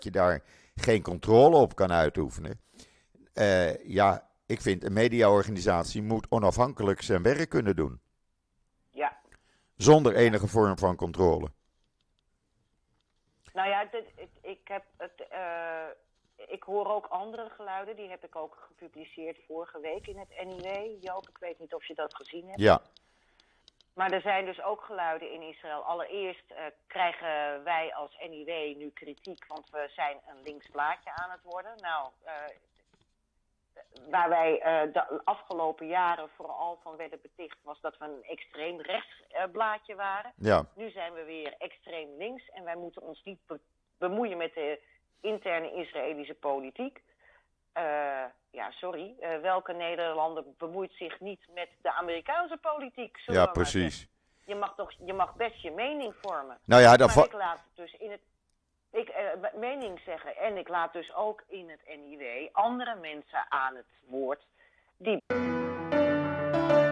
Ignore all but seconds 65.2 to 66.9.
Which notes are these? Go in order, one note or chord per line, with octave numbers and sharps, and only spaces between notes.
F#2 B3 B4
E3
F#2
E3
F#2 D4 D5
D3
F#2
D3
D2 E4 E5
D3 D4 D5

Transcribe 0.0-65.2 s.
je daar geen controle op kan uitoefenen. eh, ja, ik vind een mediaorganisatie moet onafhankelijk zijn werk kunnen doen. Ja. Zonder enige vorm van controle. Nou ja, dit, ik, ik, heb het, eh, ik hoor ook andere geluiden. Die heb ik ook gepubliceerd vorige week in het NIW. Joop, ik weet niet of je dat gezien hebt. Ja, Maar er zijn dus ook geluiden in Israël. Allereerst eh, krijgen wij als NIW nu kritiek, want we zijn een links blaadje aan het worden. Nou, eh, waar wij eh, de afgelopen jaren vooral van werden beticht, was dat we een extreem rechts blaadje waren. ja, Nu zijn we weer extreem links en wij moeten ons niet be- bemoeien met de interne Israëlische politiek. Eh, ja, sorry. Eh, welke Nederlander bemoeit zich niet met de Amerikaanse politiek? ja precies. Je mag toch je mag best je mening vormen. Nou ja, dan maar ik laat dus in het. Ik eh, mening zeggen en ik laat dus ook in het NIW andere mensen aan het woord die